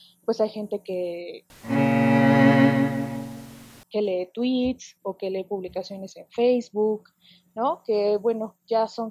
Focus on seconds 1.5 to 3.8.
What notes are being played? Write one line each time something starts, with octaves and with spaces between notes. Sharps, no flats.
A#2 C#3